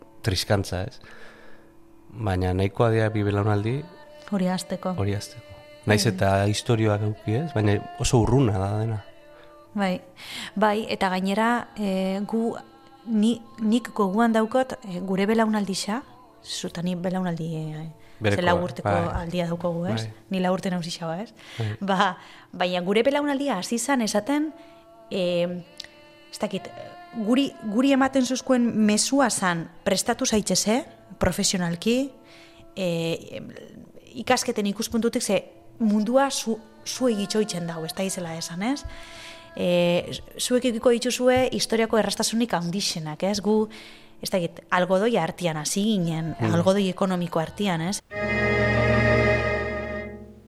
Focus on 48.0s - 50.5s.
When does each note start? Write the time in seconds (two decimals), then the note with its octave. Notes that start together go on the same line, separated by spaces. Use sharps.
48.13 D2 A#2 G#3 G#4 D#5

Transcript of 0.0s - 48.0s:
triskantza, ez? Baina nahikoa dira bi belaunaldi hori hasteko. hori azteko. Naiz eta historioak euki, ez? Baina oso urruna da dena. Bai, bai, eta gainera e, gu ni, nik goguan daukot e, gure belaunaldixa, zuta ni belaunaldi e, Berekoa, zela urteko bai. aldia daukogu, ez? Bai. Ni la urte nausixagoa, ez? Bai. Ba, baina gure belaunaldia hasi zan esaten, e, ez dakit, guri, guri ematen zuzkoen mesua zan prestatu zaitxeze, profesionalki, e, ikasketen ikuspuntutik ze mundua zu, zu egitxoitzen dago, ez da izela esan, ez? E, zuek ikiko dituzue historiako errastasunik handixenak, ez? Gu, ez da algodoi artian hasi ginen, algodoi ekonomiko artian, ez?